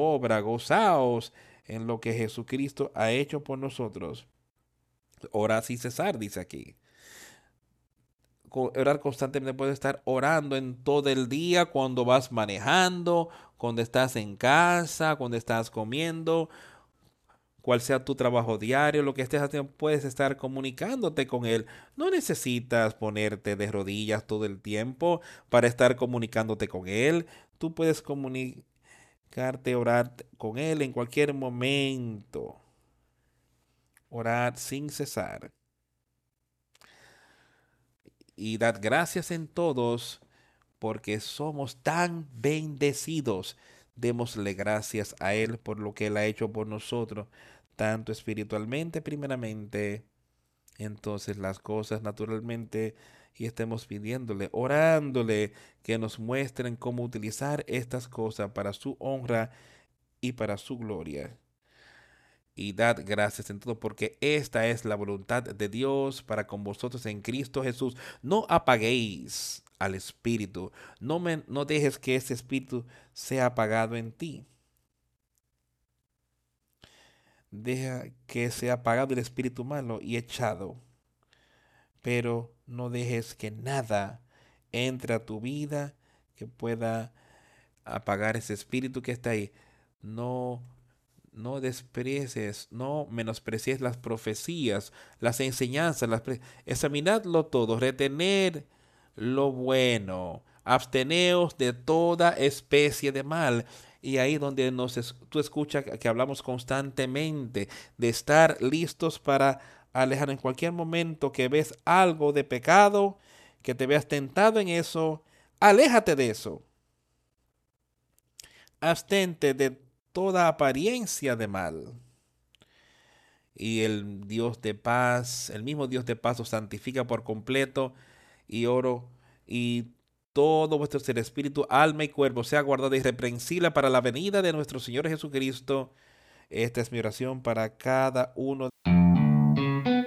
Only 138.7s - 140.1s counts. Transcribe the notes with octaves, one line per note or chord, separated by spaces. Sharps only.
F2
D2
C#3
B3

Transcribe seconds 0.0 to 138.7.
obra, gozaos en lo que Jesucristo ha hecho por nosotros. Orar sin cesar, dice aquí. Orar constantemente puede estar orando en todo el día, cuando vas manejando, cuando estás en casa, cuando estás comiendo, cual sea tu trabajo diario, lo que estés haciendo, puedes estar comunicándote con Él. No necesitas ponerte de rodillas todo el tiempo para estar comunicándote con Él. Tú puedes comunicarte, orar con Él en cualquier momento. Orar sin cesar. Y dar gracias en todos porque somos tan bendecidos. Démosle gracias a Él por lo que Él ha hecho por nosotros tanto espiritualmente primeramente, entonces las cosas naturalmente y estemos pidiéndole, orándole que nos muestren cómo utilizar estas cosas para su honra y para su gloria. Y dad gracias en todo porque esta es la voluntad de Dios para con vosotros en Cristo Jesús. No apaguéis al Espíritu, no, me, no dejes que ese Espíritu sea apagado en ti deja que sea apagado el espíritu malo y echado. Pero no dejes que nada entre a tu vida que pueda apagar ese espíritu que está ahí. No, no desprecies, no menosprecies las profecías, las enseñanzas, las examinadlo todo, retener lo bueno, absteneos de toda especie de mal y ahí donde nos, tú escuchas que hablamos constantemente de estar listos para alejar en cualquier momento que ves algo de pecado, que te veas tentado en eso, aléjate de eso. Abstente de toda apariencia de mal. Y el Dios de paz, el mismo Dios de paz os santifica por completo y oro y todo vuestro ser, espíritu, alma y cuerpo sea guardado irreprensible para la venida de nuestro Señor Jesucristo. Esta es mi oración para cada uno